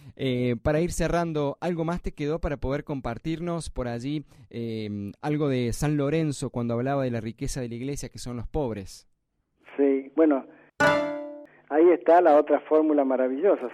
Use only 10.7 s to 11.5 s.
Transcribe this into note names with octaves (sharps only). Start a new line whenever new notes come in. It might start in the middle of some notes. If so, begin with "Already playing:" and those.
D4 E4 F5